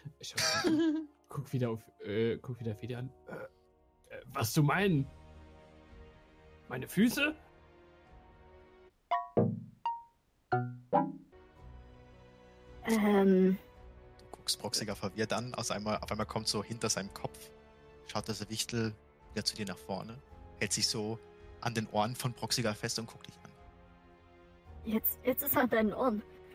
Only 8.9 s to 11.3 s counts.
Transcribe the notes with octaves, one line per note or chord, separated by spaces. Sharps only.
F5 B5 C#6 A#6
A2 C3 D#3 F3 G#3 A#3
A#5
B2 B3 F6 F#6
E3 G3 C4 C#4 D#4 E4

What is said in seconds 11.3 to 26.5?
Ähm, guckst Proxiger verwirrt an, aus einmal, auf einmal kommt so hinter seinem Kopf, schaut dieser Wichtel wieder zu dir nach vorne, hält sich so an den Ohren von Proxiger fest und guckt dich an. jetzt, jetzt ist er an deinen Ohren.